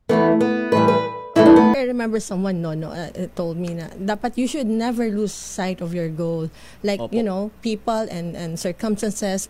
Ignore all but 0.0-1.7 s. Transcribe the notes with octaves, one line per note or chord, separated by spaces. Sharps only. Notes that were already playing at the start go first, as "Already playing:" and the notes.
E2 E3 A3 B3
B3
A2 E3 G3 B4
B4
G2 E3 A3 E4
D4
B3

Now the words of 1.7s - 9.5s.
I remember someone no, no, uh, uh, told me na dapat you should never lose sight of your goal. Like, Opo. you know, people and and circumstances,